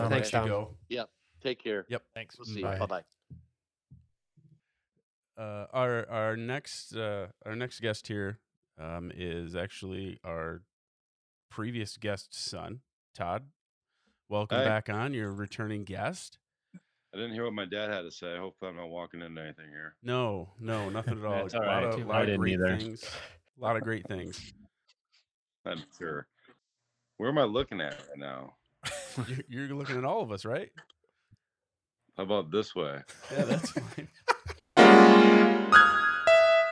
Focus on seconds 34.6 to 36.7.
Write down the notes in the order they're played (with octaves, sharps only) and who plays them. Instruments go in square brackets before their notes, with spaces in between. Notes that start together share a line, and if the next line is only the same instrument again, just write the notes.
[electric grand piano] G3 G#3 A#3 C#4 F4 F#5
D#6 F6 F#6 G#6
E5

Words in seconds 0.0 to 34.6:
Tom. Thanks, Tom. go. Take care. Yep. Thanks. We'll see you. Bye. Bye bye. Uh, our our next uh, our next guest here um, is actually our previous guest's son, Todd. Welcome Hey. back on. You're a returning guest. I didn't hear what my dad had to say. Hopefully, I'm not walking into anything here. No, no, nothing at all. All a lot right. of, I lot of didn't great either. things. A lot of great things. I'm sure. Where am I looking at right now? You're, you're looking at all of us, right? How about this way? Yeah, that's fine.